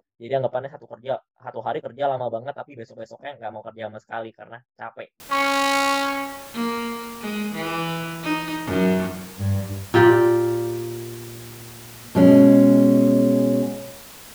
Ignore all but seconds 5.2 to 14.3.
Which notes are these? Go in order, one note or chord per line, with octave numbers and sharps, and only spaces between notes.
C#4 C#6
A#3
G#3
E3
D#4
F#2
G2
A#2 F4 G4 D5
B2 G#3 C#4